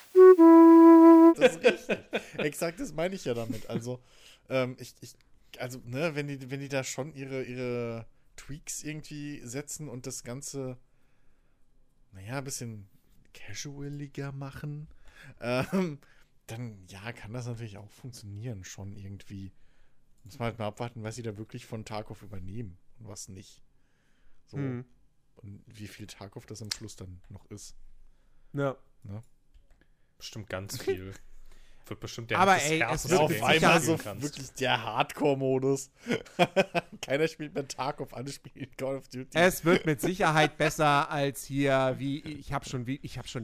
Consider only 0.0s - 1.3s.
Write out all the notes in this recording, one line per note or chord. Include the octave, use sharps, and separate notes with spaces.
F#4
E4